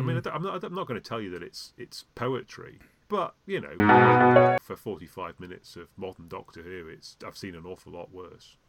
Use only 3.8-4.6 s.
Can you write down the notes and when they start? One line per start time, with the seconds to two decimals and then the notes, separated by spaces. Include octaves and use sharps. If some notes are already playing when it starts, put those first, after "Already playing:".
Already playing: G#2
3.89 B2
4.05 B3
4.20 B2
4.36 C#5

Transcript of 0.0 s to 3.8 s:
I mean, I hmm. I'm not, I'm not going to tell you that it's it's poetry, but you know,